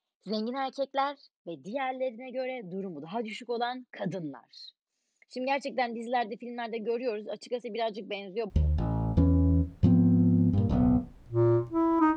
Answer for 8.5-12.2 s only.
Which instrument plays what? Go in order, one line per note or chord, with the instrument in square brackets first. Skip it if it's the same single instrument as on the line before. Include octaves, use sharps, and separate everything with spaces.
[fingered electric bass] D2
A1
E2 E3 C#4
G#2 F3 B3 C4
G2 A#2
D1 B1 C3 B3
[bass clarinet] A#2
E4
D#4